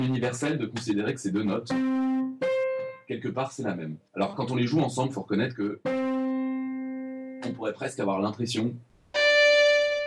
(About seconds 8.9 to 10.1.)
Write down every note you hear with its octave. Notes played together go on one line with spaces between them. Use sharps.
D5